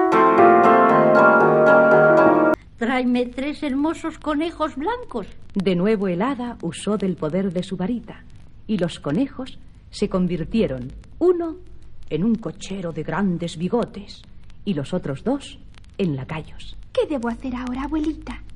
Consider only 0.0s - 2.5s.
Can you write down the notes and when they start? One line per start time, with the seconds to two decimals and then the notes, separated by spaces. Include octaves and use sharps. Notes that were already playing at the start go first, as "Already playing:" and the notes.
Already playing: E4 F#4
0.12 F3 A3 C4
0.38 A#2 F4 G4
0.63 F3 A3 C4
0.89 D#3
1.15 G3 A#3 C#4
1.40 D#3 F#4 G#4
1.66 G3 A#3 C#4
1.91 D#3 F#4 G#4
2.09 E4 F#4
2.17 G3 A#3 C#4
2.26 D#4 F4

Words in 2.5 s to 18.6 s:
Tráeme tres hermosos conejos blancos. De nuevo el hada usó del poder de su varita y los conejos se convirtieron uno en un cochero de grandes bigotes y los otros dos en lacayos. ¿Qué debo hacer ahora, abuelita?